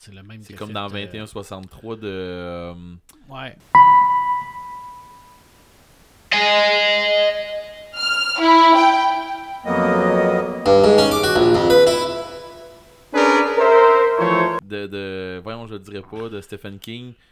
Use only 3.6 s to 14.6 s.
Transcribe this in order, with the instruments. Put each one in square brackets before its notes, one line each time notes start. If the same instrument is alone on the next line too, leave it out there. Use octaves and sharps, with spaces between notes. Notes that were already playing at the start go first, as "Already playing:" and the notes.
[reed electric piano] B5
[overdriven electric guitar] D#5 G#5
[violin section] F6
E4
G5
[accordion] F2 F#3 A#3 B3 D#5
[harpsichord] G2
G#2
C#4
D6
F#4
A#1
F2
B4
E4
[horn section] C#4 D4 G#4 A#4 B4 D5
A#4 C5 E5
E3 F3 A3 C5 C#5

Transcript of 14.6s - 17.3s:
de, de. Voyons, je le dirais pas, de Stephen King,